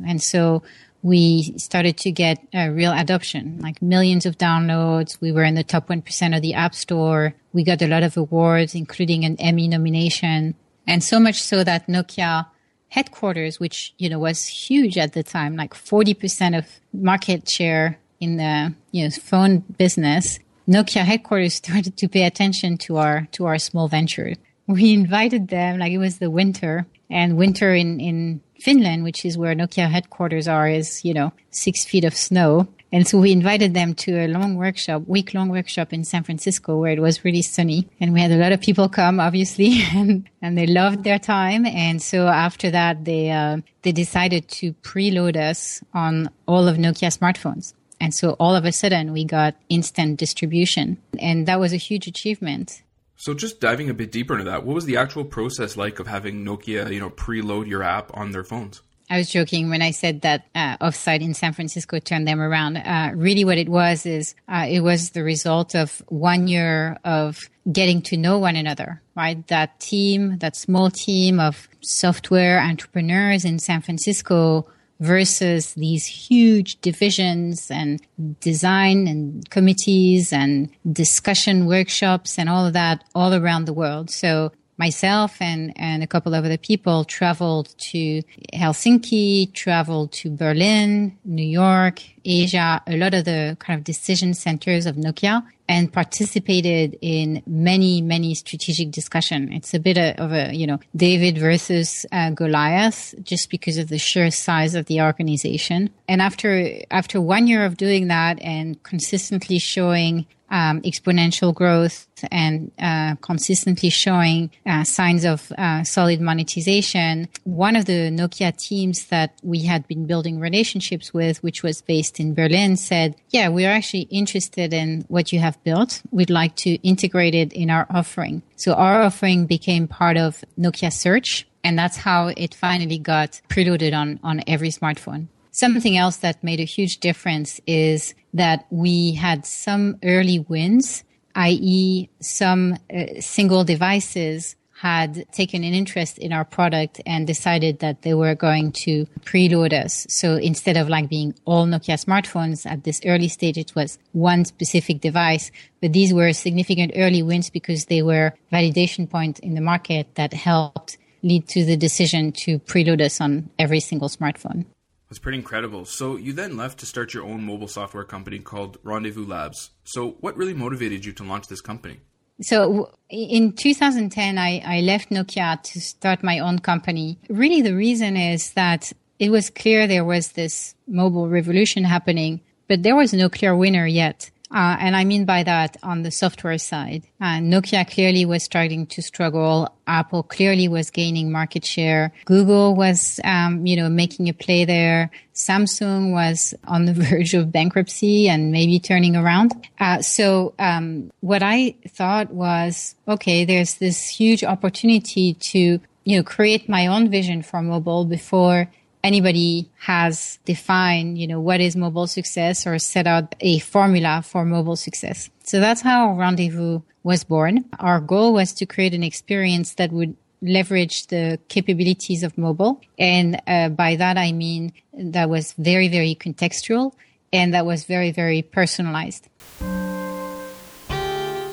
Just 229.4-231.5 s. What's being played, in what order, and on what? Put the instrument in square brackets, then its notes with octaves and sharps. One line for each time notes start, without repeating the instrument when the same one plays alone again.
[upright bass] F#3 [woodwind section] D4 C5
[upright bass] D3 [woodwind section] A3 F4 G#4 [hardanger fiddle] G4